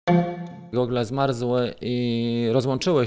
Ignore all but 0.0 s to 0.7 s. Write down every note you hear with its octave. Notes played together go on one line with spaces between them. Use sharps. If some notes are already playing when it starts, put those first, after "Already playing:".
F3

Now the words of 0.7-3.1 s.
gogle zmarzły i rozłączyły